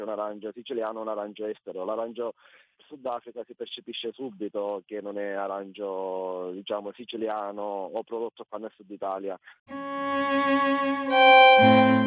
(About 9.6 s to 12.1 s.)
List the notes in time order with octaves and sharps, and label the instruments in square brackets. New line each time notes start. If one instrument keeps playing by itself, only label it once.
[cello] C#4
[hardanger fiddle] C5 G5
[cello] A2 C4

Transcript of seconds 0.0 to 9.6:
è un arancio siciliano o un arancio estero. L'arancio Sudafrica si percepisce subito che non è arancio diciamo, siciliano o prodotto qua nel sud Italia